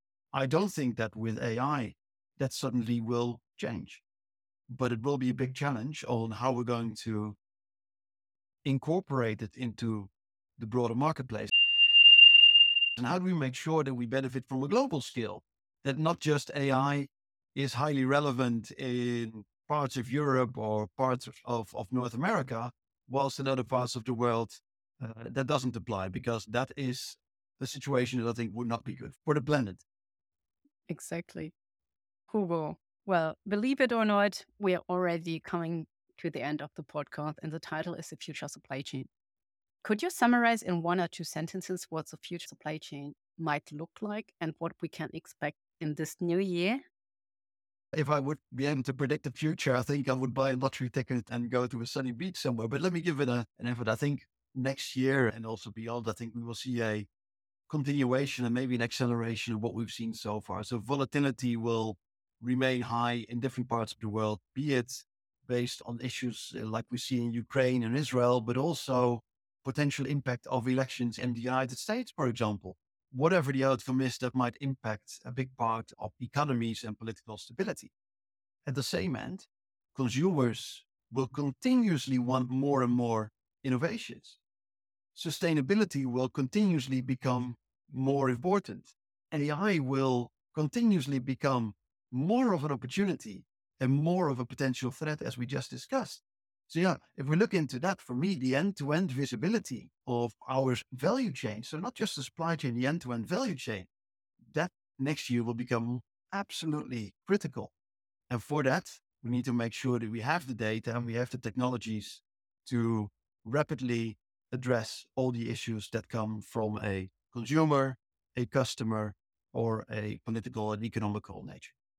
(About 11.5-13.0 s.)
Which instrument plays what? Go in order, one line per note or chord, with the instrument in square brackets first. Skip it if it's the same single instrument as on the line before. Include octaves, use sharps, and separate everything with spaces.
[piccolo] F7